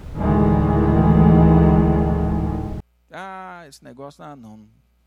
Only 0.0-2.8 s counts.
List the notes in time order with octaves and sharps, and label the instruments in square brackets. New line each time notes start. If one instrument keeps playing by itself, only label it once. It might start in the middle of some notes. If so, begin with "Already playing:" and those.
[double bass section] D2 A2 D#3 E3 G#3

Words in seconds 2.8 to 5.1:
Ah, esse negócio, ah, não,